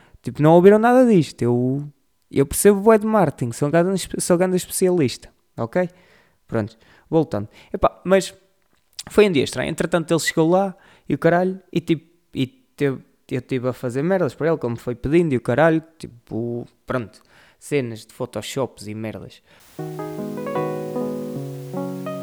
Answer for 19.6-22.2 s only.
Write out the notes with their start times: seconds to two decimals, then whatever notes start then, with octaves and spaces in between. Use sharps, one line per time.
19.79 D#3 F#4
19.99 D#4 G#4
20.18 G#3 B3
20.37 B4
20.47 C#5
20.55 D#3 F#4 B4
20.96 G#3 B3
21.36 C#3
21.74 F#3 C#4
22.06 D#5